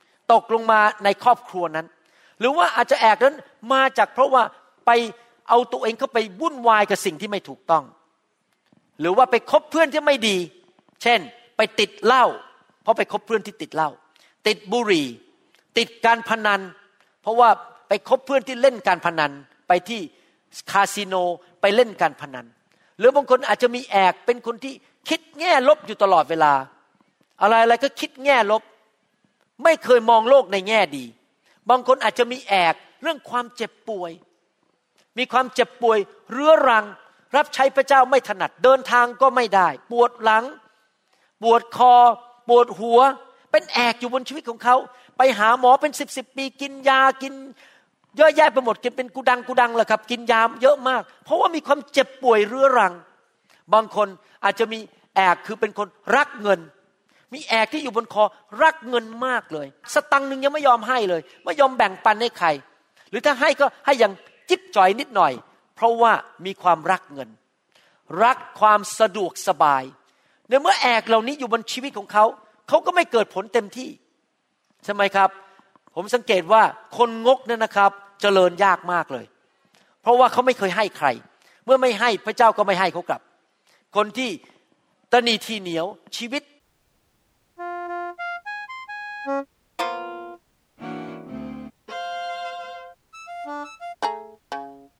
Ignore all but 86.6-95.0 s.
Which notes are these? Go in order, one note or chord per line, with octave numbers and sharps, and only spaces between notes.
F4
F4
F5
G#5
C6
G#5
C#4
F3 A#3 B3 F4
E3 A#3 C#4 D4 E4 F#4
D2 A3 C4
C5 F5
E6
F5
D4
E6
F5
A3 G#4 A#5
C#3